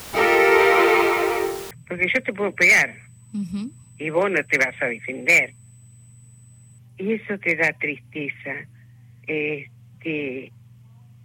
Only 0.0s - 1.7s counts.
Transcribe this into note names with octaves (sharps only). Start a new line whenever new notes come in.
F4 G4 A4 A#4 D#5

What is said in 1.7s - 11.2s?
porque yo te puedo pegar y vos no te vas a defender. Y eso te da tristeza. Este,